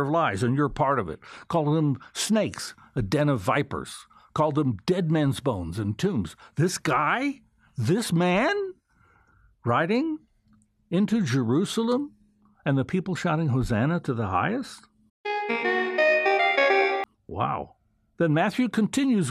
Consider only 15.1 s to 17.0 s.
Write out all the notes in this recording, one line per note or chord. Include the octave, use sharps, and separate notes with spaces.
G#4
A#3
F#4
D#5
G4
F5
C#5
G4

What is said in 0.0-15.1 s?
of lies, and you're part of it. Called them snakes, a den of vipers. Called them dead men's bones and tombs. This guy this man riding into Jerusalem and the people shouting Hosanna to the highest?